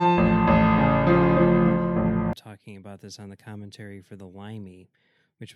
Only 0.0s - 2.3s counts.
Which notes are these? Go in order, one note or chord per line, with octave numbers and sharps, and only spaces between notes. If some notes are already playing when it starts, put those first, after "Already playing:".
Already playing: F3 A5
A1
A1
C#3
F3
F3
F3
A1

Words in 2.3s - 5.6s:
talking about this on the commentary for the Limey, which